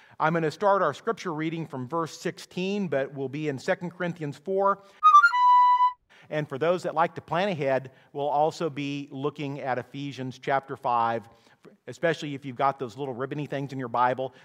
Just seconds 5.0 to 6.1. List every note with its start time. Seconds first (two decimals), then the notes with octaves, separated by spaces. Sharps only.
5.03 D#6
5.12 D6
5.22 F6
5.32 B5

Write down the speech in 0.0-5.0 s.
I'm going to start our scripture reading from verse 16, but we'll be in 2 Corinthians 4.